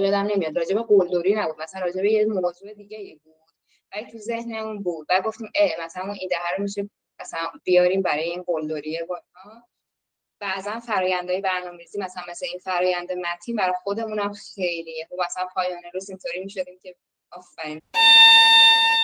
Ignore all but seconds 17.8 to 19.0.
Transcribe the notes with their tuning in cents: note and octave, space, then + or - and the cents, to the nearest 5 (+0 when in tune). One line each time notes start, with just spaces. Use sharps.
A5 +45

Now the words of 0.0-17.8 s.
یادم نمیاد. راجع به قلدری نبود. مثلا راجع به یه موضوع دیگه بود. ولی تو ذهنمون بود. بعد گفتیم اه مثلا اون ایده رو میشه مثلا بیاریم برای این قلدریه با بعضا فرایندهای برنامه‌ریزی مثلا مثل این فرایند متین برای خودمونم خیلیه. خب مثلا پایان روز اینطوری می‌شدیم که آفرین